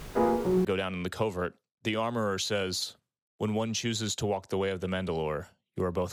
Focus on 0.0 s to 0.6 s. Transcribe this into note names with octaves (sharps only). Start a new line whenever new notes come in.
A#3 F4 G#4 B4
F#3